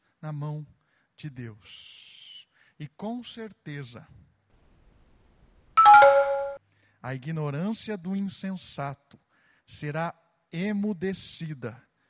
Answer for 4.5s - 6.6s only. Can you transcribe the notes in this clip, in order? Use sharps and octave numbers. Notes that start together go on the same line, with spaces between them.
E6
G#5
F6
C#5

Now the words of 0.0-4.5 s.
na mão de Deus. E com certeza,